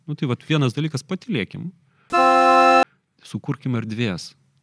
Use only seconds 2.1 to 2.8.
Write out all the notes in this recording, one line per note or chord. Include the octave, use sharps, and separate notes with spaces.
C4 F4 E6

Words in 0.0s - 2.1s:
Nu, tai vat, vienas dalykas, patilėkim,